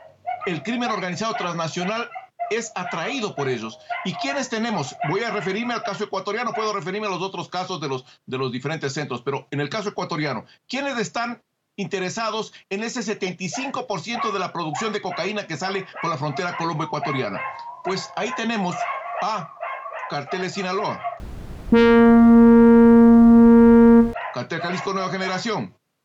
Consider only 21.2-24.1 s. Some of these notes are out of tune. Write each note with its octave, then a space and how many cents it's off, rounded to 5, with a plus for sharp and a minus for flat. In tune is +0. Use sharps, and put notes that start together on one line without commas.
A#3 -5